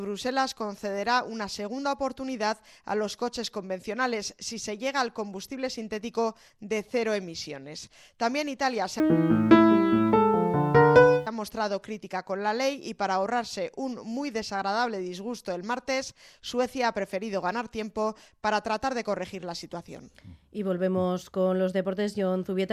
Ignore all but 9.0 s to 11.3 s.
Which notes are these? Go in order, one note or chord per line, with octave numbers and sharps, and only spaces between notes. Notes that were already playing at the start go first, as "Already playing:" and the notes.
Already playing: D#4
E3
A2
A2 E4
G3
A2
G#3 A4
F3
D3
D3 A#4
D3 B4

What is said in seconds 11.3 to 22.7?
ha mostrado crítica con la ley y para ahorrarse un muy desagradable disgusto el martes, Suecia ha preferido ganar tiempo para tratar de corregir la situación. Y volvemos con los deportes. John Zubieta,